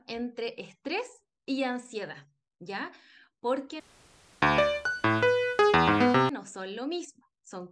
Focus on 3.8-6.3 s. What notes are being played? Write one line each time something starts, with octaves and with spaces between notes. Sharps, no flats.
D2
D5
F#6
A2
B4
G#4
E2
G#2
B3
C3